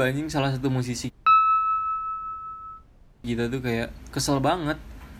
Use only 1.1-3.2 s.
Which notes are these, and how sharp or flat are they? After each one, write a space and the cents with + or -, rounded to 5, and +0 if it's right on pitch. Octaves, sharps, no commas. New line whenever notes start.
E6 -25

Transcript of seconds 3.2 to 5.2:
kita tuh kayak kesel banget.